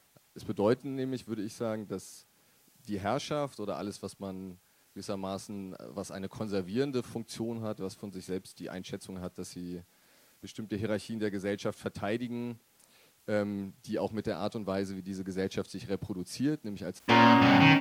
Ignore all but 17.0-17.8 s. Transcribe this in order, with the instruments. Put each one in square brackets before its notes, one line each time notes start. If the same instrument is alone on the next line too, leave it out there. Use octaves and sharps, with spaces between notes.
[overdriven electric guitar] A#2 [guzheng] B3 C#4 D#4
[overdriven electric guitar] G2 B2
D#3